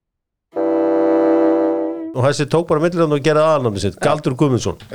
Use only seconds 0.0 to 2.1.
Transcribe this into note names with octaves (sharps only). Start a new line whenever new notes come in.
G2 E4